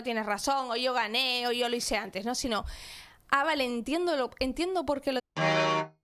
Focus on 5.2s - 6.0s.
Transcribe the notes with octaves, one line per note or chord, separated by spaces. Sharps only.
D#2 F#3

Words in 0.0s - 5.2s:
tienes razón, o yo gané, o yo lo hice antes, ¿no? Sino, ah, vale, entiendo, lo, entiendo por qué lo